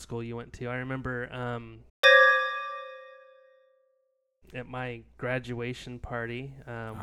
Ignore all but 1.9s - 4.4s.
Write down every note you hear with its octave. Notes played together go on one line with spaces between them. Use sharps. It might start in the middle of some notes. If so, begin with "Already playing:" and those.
C5 C#5 D6 G#6 A#6 D#7